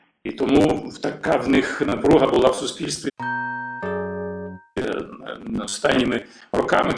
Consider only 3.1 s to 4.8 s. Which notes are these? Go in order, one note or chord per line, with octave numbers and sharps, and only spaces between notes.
B2 A#5 G6
F#2 G#4 A4 D5